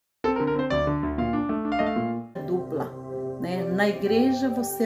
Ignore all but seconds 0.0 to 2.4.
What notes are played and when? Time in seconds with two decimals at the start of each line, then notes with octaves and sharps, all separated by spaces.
0.24 C4 A4
0.36 A#4
0.40 D3
0.47 A#4
0.55 C4 C5
0.70 D2 D5
0.87 D3
1.03 D2
1.18 A#2 F5
1.33 D4
1.49 A3
1.65 D4
1.72 F5
1.79 A3 D#5
1.86 F5
1.96 A#2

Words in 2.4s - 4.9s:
dupla. Né? Na igreja você